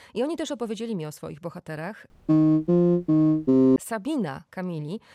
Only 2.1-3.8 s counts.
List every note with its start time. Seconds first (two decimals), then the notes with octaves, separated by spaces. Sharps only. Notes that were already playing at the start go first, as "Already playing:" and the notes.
2.29 D#3
2.68 F3
3.09 D#3
3.48 C3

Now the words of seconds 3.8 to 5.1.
Sabina Kamili